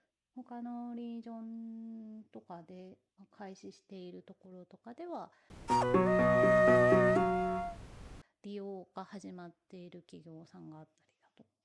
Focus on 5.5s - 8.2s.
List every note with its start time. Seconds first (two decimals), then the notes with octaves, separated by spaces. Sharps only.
5.69 B2 A#5
5.82 B4
5.94 F#3 C#5
6.07 D#5
6.19 B2
6.43 F#3
6.67 B2
6.92 F#3
7.16 F#3 F5